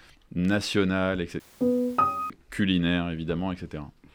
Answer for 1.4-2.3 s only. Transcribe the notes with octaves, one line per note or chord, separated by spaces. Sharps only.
B3
D#6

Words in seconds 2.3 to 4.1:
culinaires évidemment, etc.